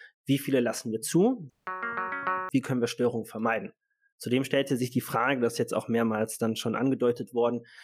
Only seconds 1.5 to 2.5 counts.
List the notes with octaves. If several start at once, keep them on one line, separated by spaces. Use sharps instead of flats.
F#3
A#3
F#3
C#4
F#3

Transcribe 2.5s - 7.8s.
Wie können wir Störungen vermeiden? Zudem stellte sich die Frage, das ist jetzt auch mehrmals dann schon angedeutet worden,